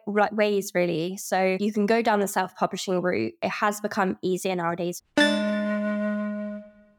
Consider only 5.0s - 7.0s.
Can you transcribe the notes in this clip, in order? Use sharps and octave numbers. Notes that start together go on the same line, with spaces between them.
G#3 D4 A6